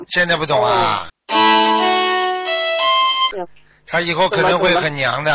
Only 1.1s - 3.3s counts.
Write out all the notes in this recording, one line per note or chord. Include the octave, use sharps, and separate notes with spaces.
A3 E4
F#4
E5
C6